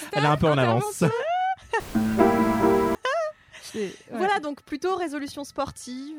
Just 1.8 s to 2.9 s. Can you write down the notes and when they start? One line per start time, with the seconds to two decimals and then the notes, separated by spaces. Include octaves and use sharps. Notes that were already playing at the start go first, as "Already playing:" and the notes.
1.95 A2
2.17 G3 A#3 E4 G4
2.39 A2
2.60 G3 A#3 E4 G4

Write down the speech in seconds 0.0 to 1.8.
Elle est un peu en avance.